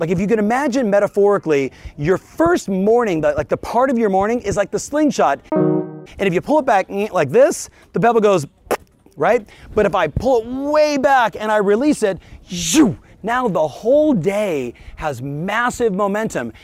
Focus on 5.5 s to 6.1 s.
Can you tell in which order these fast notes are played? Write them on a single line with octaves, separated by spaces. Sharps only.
D#4 F#3 D#3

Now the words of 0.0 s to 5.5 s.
Like if you can imagine metaphorically, your first morning, like the part of your morning is like the slingshot.